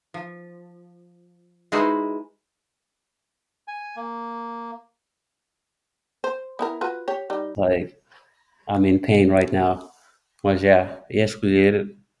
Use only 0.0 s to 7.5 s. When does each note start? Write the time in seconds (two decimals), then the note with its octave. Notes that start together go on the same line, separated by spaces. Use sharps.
0.14 F3
1.72 G#3 D#4 E4 F#4 B4 C5
3.68 G#5
3.96 A#3
6.24 C5
6.59 B3 E4 A#4
6.81 F4 F#4 B4
7.08 G4 C#5
7.30 G3 D#4